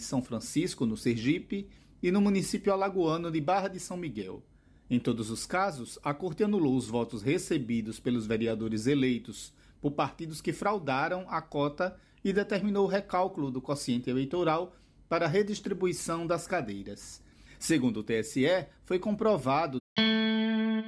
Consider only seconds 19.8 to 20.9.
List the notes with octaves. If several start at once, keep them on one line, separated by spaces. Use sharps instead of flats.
A3